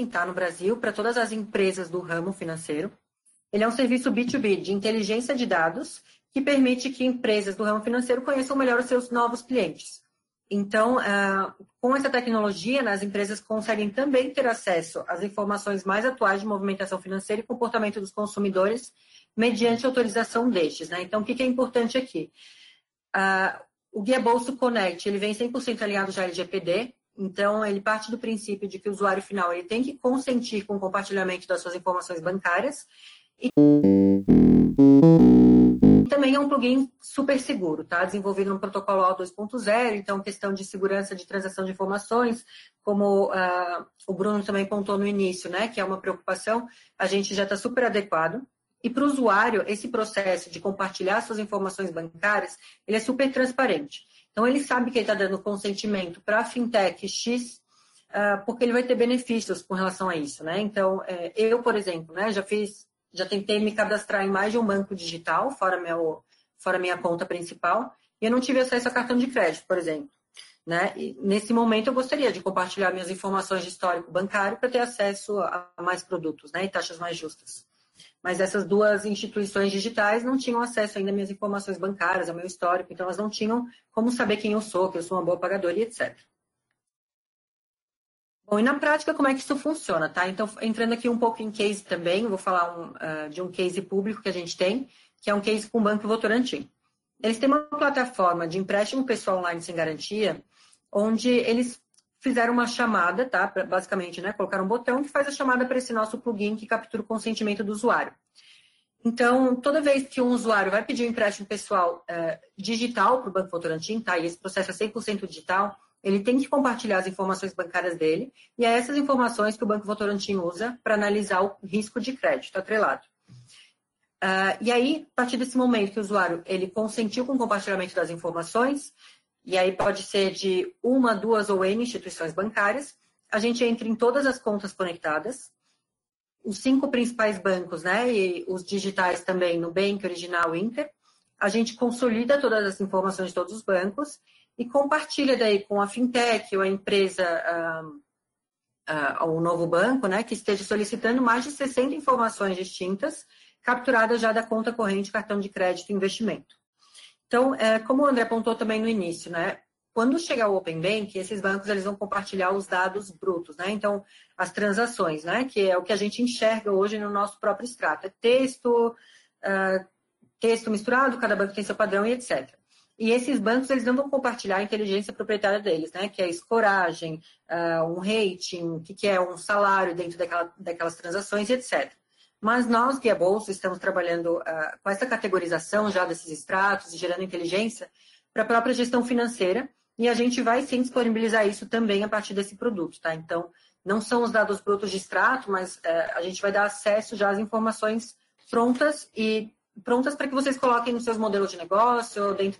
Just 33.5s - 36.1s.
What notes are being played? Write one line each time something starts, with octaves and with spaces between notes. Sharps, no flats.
D3
G2
E1
C#3
E3
B1
G#1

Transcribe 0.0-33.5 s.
tá, no Brasil para todas as empresas do ramo financeiro. Ele é um serviço B2B de inteligência de dados que permite que empresas do ramo financeiro conheçam melhor os seus novos clientes. Então, uh, com essa tecnologia, né, as empresas conseguem também ter acesso às informações mais atuais de movimentação financeira e comportamento dos consumidores mediante autorização destes. Né? Então, o que, que é importante aqui? O Guia Bolso Connect, ele vem 100% alinhado já ao LGPD, então ele parte do princípio de que o usuário final ele tem que consentir com o compartilhamento das suas informações bancárias e